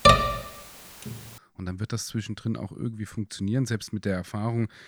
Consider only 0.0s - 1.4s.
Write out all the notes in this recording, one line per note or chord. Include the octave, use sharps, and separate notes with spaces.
D5 D#5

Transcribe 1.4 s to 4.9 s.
Und dann wird das zwischendrin auch irgendwie funktionieren, selbst mit der Erfahrung,